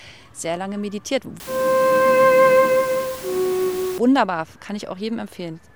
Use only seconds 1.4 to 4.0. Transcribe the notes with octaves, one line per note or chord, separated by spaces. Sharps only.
C5
F#4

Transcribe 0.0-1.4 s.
sehr lange meditiert.